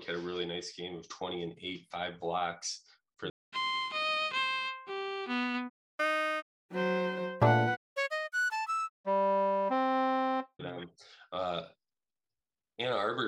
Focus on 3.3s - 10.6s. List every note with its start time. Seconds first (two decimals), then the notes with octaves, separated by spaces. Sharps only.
3.54 C6
3.93 D#5
4.33 C5
4.88 G4
5.28 B3
6.00 D#4
6.72 F#3 C5
7.42 A#2 A3 D4 B4 F#5
7.97 C#5
8.11 D#5
8.33 F#6
8.51 A5
8.68 E6
9.06 G3
9.70 C4